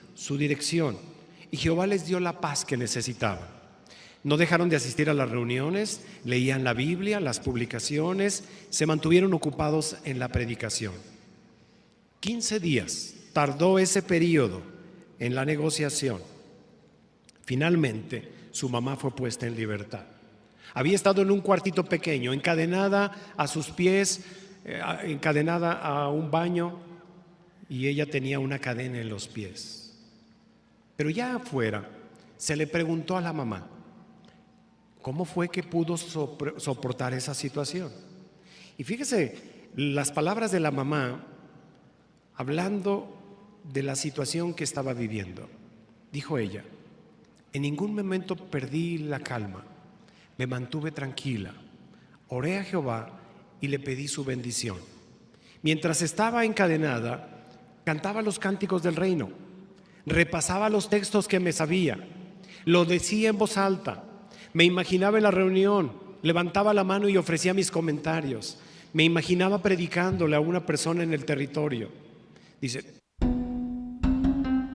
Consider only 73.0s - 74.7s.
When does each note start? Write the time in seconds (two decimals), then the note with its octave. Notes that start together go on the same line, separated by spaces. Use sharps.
73.22 B3
74.03 C4
74.24 C#4
74.44 C4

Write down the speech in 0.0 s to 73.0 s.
su dirección, y Jehová les dio la paz que necesitaban. No dejaron de asistir a las reuniones, leían la Biblia, las publicaciones, se mantuvieron ocupados en la predicación. 15 días tardó ese periodo en la negociación. Finalmente, su mamá fue puesta en libertad. Había estado en un cuartito pequeño, encadenada a sus pies, eh, encadenada a un baño y ella tenía una cadena en los pies. Pero ya afuera se le preguntó a la mamá, ¿cómo fue que pudo soportar esa situación? Y fíjese, las palabras de la mamá hablando de la situación que estaba viviendo. Dijo ella, en ningún momento perdí la calma, me mantuve tranquila, oré a Jehová y le pedí su bendición. Mientras estaba encadenada, cantaba los cánticos del reino, repasaba los textos que me sabía, lo decía en voz alta, me imaginaba en la reunión, levantaba la mano y ofrecía mis comentarios, me imaginaba predicándole a una persona en el territorio. Dice,